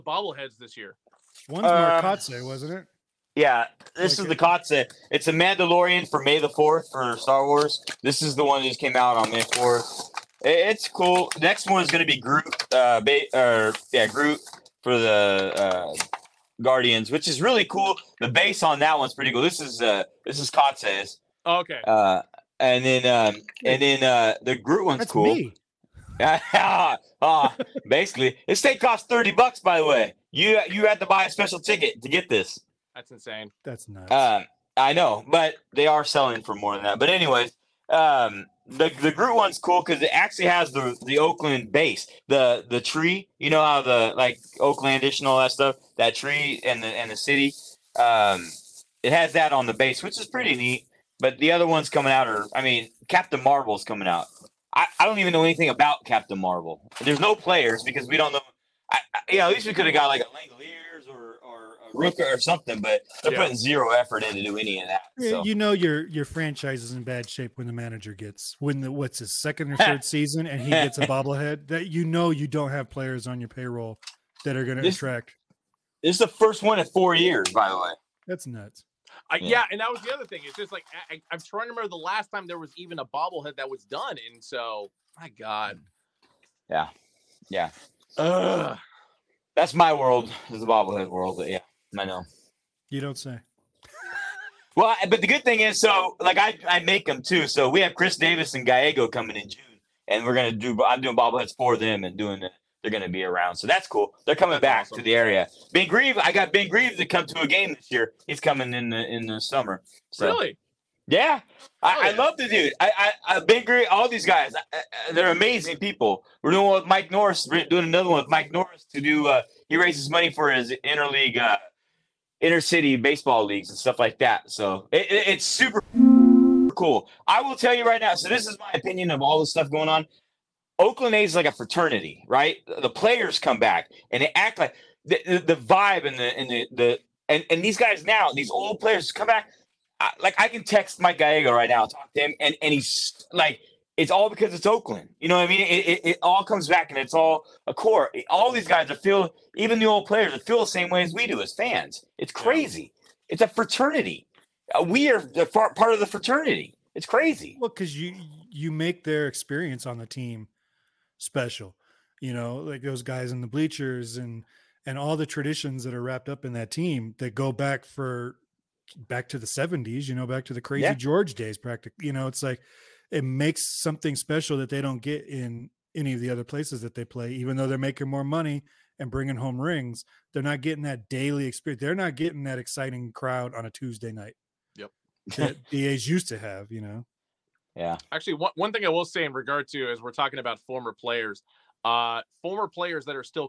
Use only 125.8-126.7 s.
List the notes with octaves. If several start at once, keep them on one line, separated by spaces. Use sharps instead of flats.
A#3 C4
F4
F4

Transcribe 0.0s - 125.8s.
bobbleheads this year? One's Marcotte, um, wasn't it? Yeah, this is the Kotsay. It's a Mandalorian for May the Fourth for Star Wars. This is the one that just came out on May Fourth. It's cool. Next one is going to be Groot. Uh, ba- or yeah, Groot for the uh, Guardians, which is really cool. The base on that one's pretty cool. This is uh, this is Kotsay's. Oh, okay. Uh, and then um, and then uh, the Groot one's That's cool. Me. uh, basically, this thing costs thirty bucks. By the way, you you had to buy a special ticket to get this. That's insane. That's nuts. Um, I know, but they are selling for more than that. But anyways, um, the the Groot one's cool because it actually has the the Oakland base, the the tree. You know how the like Oaklandish and all that stuff. That tree and the and the city. Um, it has that on the base, which is pretty neat. But the other ones coming out are, I mean, Captain Marvel's coming out. I, I don't even know anything about Captain Marvel. There's no players because we don't know. I, I, yeah, at least we could have got like a Langeliers or a Rooker or something, but they're yeah. putting zero effort in to do any of that. So. You know your your franchise is in bad shape when the manager gets when the what's his second or third season and he gets a bobblehead that you know you don't have players on your payroll that are going to attract. This is the first one in four years, by the way. That's nuts. yeah. yeah. and that was the other thing. It's just like I, am trying to remember the last time there was even a bobblehead that was done, and so my God. Yeah, yeah. Ugh. That's my world. Is the bobblehead world, but yeah. I know. You don't say. Well, but the good thing is, so like I, I make them too. So we have Chris Davis and Gallego coming in June, and we're gonna do. I'm doing bobbleheads for them and doing it. They're gonna be around, so that's cool. They're coming that's back awesome. to the area. Ben Grieve, I got Ben Grieve to come to a game this year. He's coming in the in the summer. So. Really? Yeah, I, yeah. I, love the dude. I, I, I Ben Grieve, all these guys, I, they're amazing people. We're doing one with Mike Norris. We're doing another one with Mike Norris to do. Uh, he raises money for his interleague. Uh, inner city baseball leagues and stuff like that. So it, it, it's super